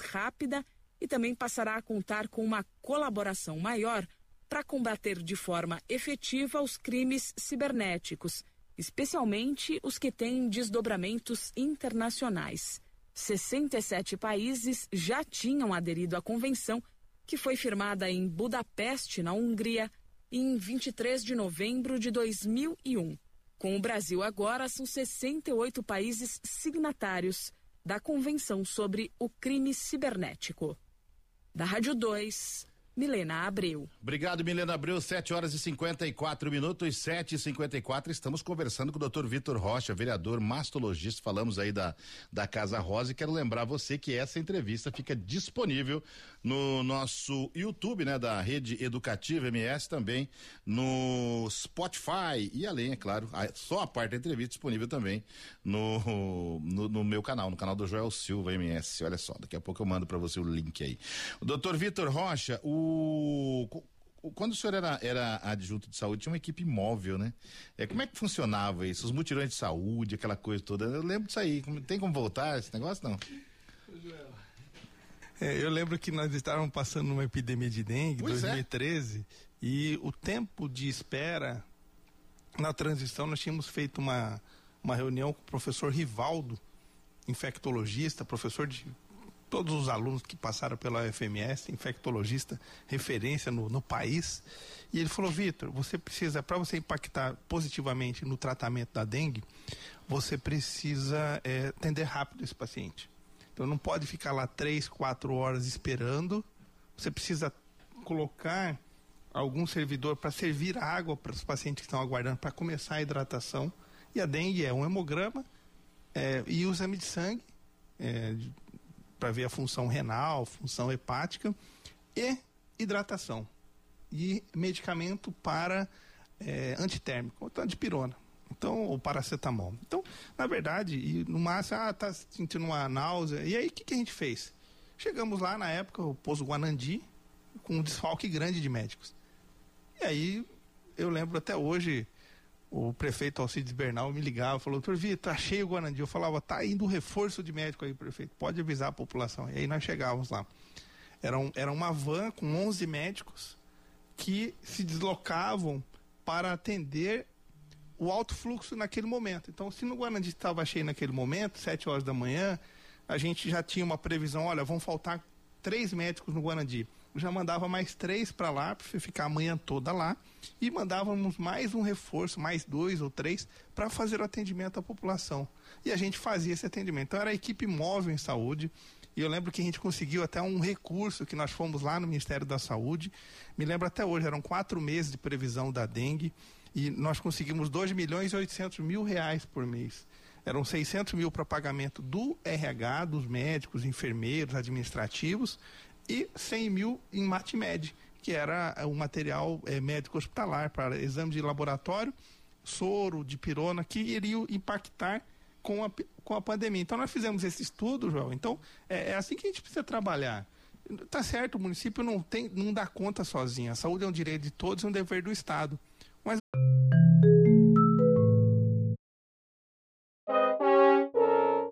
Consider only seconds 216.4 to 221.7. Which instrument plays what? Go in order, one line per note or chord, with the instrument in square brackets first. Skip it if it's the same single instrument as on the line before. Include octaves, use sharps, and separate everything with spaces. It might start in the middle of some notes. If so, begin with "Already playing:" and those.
[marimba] C3
E3
G#4
A3
E6
B4
A2
[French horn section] G#3 C4 B4 D#5
C#4 G4
F2 C#4 A4 A#4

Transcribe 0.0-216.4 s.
rápida e também passará a contar com uma colaboração maior para combater de forma efetiva os crimes cibernéticos, especialmente os que têm desdobramentos internacionais. 67 países já tinham aderido à convenção, que foi firmada em Budapeste, na Hungria, em 23 de novembro de 2001. Com o Brasil agora, são 68 países signatários da Convenção sobre o Crime Cibernético. Da Rádio 2, Milena Abreu. Obrigado, Milena Abreu. 7 horas e 54 minutos, 7 e 54 Estamos conversando com o doutor Vitor Rocha, vereador mastologista. Falamos aí da, da Casa Rosa e quero lembrar você que essa entrevista fica disponível no nosso YouTube, né, da Rede Educativa MS, também no Spotify e além, é claro, a, só a parte da entrevista disponível também no, no, no, meu canal, no canal do Joel Silva MS. Olha só, daqui a pouco eu mando para você o link aí. O doutor Vitor Rocha, o quando o senhor era, era adjunto de saúde, tinha uma equipe móvel, né? É, como é que funcionava isso? Os mutirões de saúde, aquela coisa toda. Eu lembro disso aí. Tem como voltar esse negócio? Não. É, eu lembro que nós estávamos passando uma epidemia de dengue em 2013 é. e o tempo de espera na transição nós tínhamos feito uma, uma reunião com o professor Rivaldo, infectologista, professor de todos os alunos que passaram pela UFMS, infectologista, referência no, no país. E ele falou: Vitor, você precisa, para você impactar positivamente no tratamento da dengue, você precisa é, atender rápido esse paciente. Então não pode ficar lá três, quatro horas esperando. Você precisa colocar algum servidor para servir água para os pacientes que estão aguardando para começar a hidratação. E a dengue é um hemograma é, e o exame de sangue. É, para ver a função renal, função hepática e hidratação e medicamento para é, antitérmico, então antipirona. Então, o paracetamol. Então, na verdade, e no máximo, ah, tá sentindo uma náusea. E aí, o que, que a gente fez? Chegamos lá na época, o Pouso Guanandi, com um desfalque grande de médicos. E aí, eu lembro até hoje, o prefeito Alcides Bernal me ligava, falou, doutor Vitor, achei o Guarandi. Eu falava, tá indo reforço de médico aí, prefeito, pode avisar a população. E aí nós chegávamos lá. Era, um, era uma van com 11 médicos que se deslocavam para atender o alto fluxo naquele momento. Então, se no Guarandi estava cheio naquele momento, 7 horas da manhã, a gente já tinha uma previsão, olha, vão faltar três médicos no Guarandi já mandava mais três para lá, para ficar a manhã toda lá, e mandávamos mais um reforço, mais dois ou três, para fazer o atendimento à população. E a gente fazia esse atendimento. Então era a equipe móvel em saúde, e eu lembro que a gente conseguiu até um recurso que nós fomos lá no Ministério da Saúde. Me lembro até hoje, eram quatro meses de previsão da dengue, e nós conseguimos 2 milhões e 800 mil reais por mês. Eram 600 mil para pagamento do RH, dos médicos, enfermeiros, administrativos, e 100 mil em MatMed, que era o material é, médico hospitalar para exame de laboratório, soro, de pirona, que iria impactar com a, com a pandemia. Então nós fizemos esse estudo, João. Então é, é assim que a gente precisa trabalhar. Tá certo, o município não tem, não dá conta sozinho. A saúde é um direito de todos, é um dever do Estado. Mas